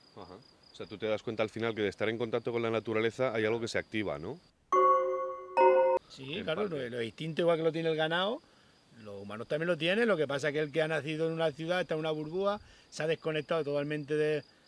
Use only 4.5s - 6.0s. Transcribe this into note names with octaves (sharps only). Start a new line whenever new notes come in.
F#4 C5 C#6
F#4 C5 A#5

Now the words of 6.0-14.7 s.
Sí, En claro, lo, lo distinto igual que lo tiene el ganado, los humanos también lo tienen, lo que pasa es que el que ha nacido en una ciudad, está en una burbuja, se ha desconectado totalmente de-